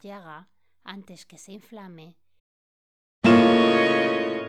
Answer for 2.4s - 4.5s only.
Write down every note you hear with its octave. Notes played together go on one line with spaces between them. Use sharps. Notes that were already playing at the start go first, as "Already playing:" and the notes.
A2 C#3 A#3 F4 C#5 D#5 E7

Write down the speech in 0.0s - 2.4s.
llaga, antes que se inflame,